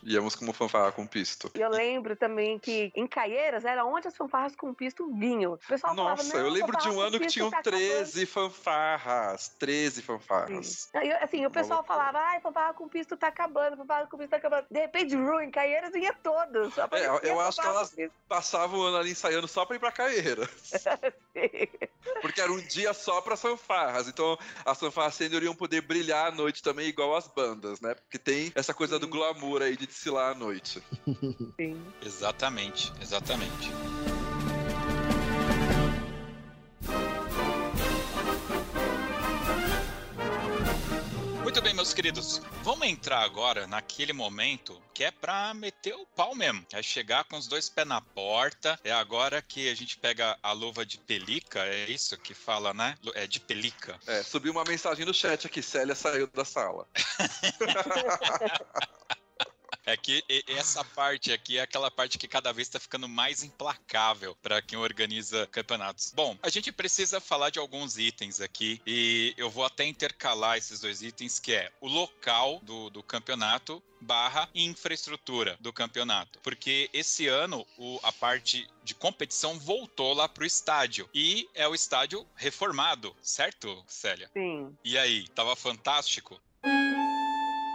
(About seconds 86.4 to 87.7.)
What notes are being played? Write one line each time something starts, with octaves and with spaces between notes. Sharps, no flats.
C#4 G#5
A5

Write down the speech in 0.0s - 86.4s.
Íamos como fanfarra com pisto. E eu lembro também que em Caieiras era onde as fanfarras com pisto vinham. O pessoal Nossa, falava, eu lembro de um ano que tinham tá 13 fanfarras. 13 fanfarras. Eu, assim, o pessoal falava, ai, fanfarra com pisto tá acabando, fanfarra com pisto tá acabando. De repente, Ruin, Caieiras vinha todos. É, eu acho que elas passavam o ano ali ensaiando só pra ir pra Caieiras. Porque era um dia só para fanfarras. Então, as fanfarras sênior iam poder brilhar à noite também, igual as bandas, né? Porque tem essa coisa Sim. do glamour aí de desfilar à noite. Sim. Exatamente, exatamente. Meus queridos. Vamos entrar agora naquele momento que é pra meter o pau mesmo. É chegar com os dois pés na porta. É agora que a gente pega a luva de pelica, é isso que fala, né? É de pelica. É, subiu uma mensagem no chat aqui, Célia saiu da sala. É que essa parte aqui é aquela parte que cada vez está ficando mais implacável para quem organiza campeonatos. Bom, a gente precisa falar de alguns itens aqui e eu vou até intercalar esses dois itens, que é o local do, do campeonato barra infraestrutura do campeonato. Porque esse ano o, a parte de competição voltou lá pro estádio. E é o estádio reformado, certo, Célia? Sim. E aí, tava fantástico?